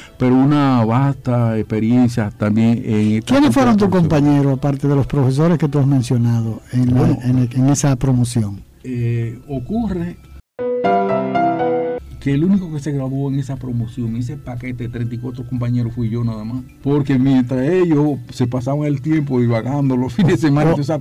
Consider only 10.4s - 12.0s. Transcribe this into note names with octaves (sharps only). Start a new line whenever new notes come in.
B3
G3 F5
C3 E5
E3 F5
B3 F#5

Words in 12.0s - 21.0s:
que el único que se graduó en esa promoción, ese paquete de 34 compañeros, fui yo nada más. Porque mientras ellos se pasaban el tiempo divagando los fines de semana y todas esas